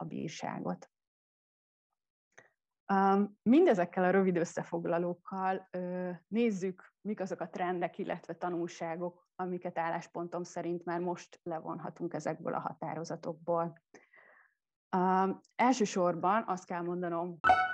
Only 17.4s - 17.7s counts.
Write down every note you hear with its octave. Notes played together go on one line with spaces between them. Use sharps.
F#5 E6 F#6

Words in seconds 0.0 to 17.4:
bírságot. Mindezekkel a rövid összefoglalókkal nézzük, mik azok a trendek, illetve tanulságok, amiket álláspontom szerint már most levonhatunk ezekből a határozatokból. Elsősorban azt kell mondanom,